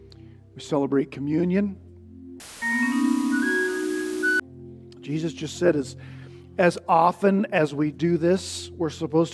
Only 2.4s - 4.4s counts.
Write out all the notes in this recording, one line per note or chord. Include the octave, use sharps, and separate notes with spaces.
A#3 A#6
B3
C#4
D#4
F#6
F#4 G#6
D#4
F#6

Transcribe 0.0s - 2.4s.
we celebrate communion